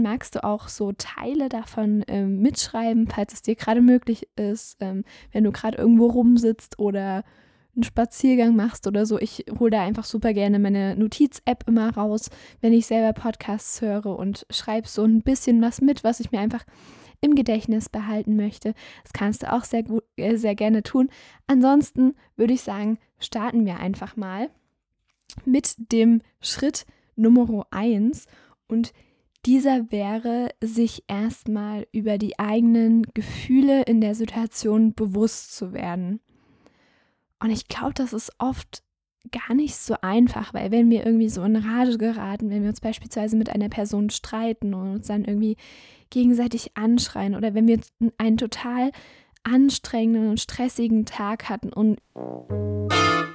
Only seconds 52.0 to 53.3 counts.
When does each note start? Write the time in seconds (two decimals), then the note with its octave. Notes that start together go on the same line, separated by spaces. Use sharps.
52.15 B1
52.50 G2 G#3
52.90 E3 D4 F4 A4 D#6